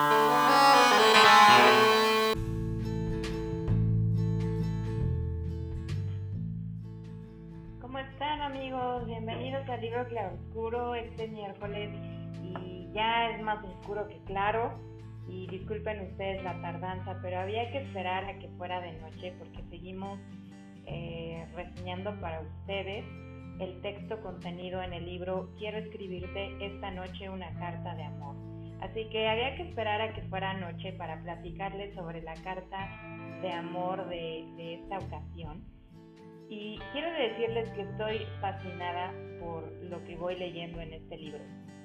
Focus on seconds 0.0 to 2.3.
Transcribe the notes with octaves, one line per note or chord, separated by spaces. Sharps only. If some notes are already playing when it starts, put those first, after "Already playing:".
Already playing: D3
A3
B3
C#4
B3
G#3
A3
G#3 A3
G#3 A3
B2
B3
A3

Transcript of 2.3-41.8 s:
¿Cómo están amigos? Bienvenidos al libro Claroscuro este miércoles y ya es más oscuro que claro y disculpen ustedes la tardanza, pero había que esperar a que fuera de noche porque seguimos eh, reseñando para ustedes el texto contenido en el libro Quiero escribirte esta noche una carta de amor. Así que había que esperar a que fuera noche para platicarles sobre la carta de amor de, esta ocasión. Y quiero decirles que estoy fascinada por lo que voy leyendo en este libro.